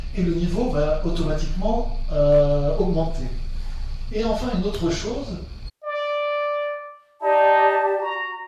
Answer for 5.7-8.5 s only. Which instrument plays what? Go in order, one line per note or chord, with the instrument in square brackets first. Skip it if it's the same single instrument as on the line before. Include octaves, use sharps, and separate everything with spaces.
[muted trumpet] D5
[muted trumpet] D#4 [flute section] G4 D5 A5
[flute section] F#4 [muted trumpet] A#5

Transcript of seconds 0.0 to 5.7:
et le niveau va automatiquement euh, augmenter. Et enfin, une autre chose,